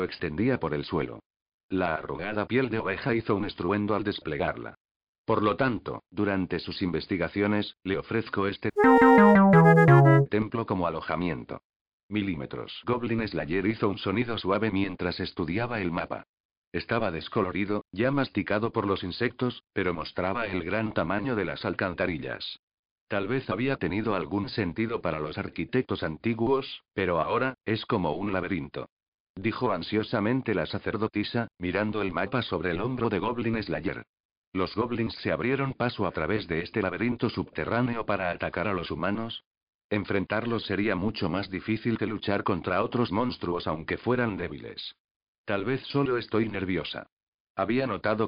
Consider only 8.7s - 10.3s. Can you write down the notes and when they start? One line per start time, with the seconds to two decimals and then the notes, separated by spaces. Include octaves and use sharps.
8.77 G#4
8.83 C4 A#4
9.01 C4
9.18 G#3
9.35 G3
9.53 E3 G#4
9.64 G#4
9.76 G#4
9.87 C#3 F4
10.04 E4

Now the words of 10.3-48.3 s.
templo como alojamiento. Milímetros. Goblin Slayer hizo un sonido suave mientras estudiaba el mapa. Estaba descolorido, ya masticado por los insectos, pero mostraba el gran tamaño de las alcantarillas. Tal vez había tenido algún sentido para los arquitectos antiguos, pero ahora, es como un laberinto. Dijo ansiosamente la sacerdotisa, mirando el mapa sobre el hombro de Goblin Slayer. Los goblins se abrieron paso a través de este laberinto subterráneo para atacar a los humanos. Enfrentarlos sería mucho más difícil que luchar contra otros monstruos aunque fueran débiles. Tal vez solo estoy nerviosa. Había notado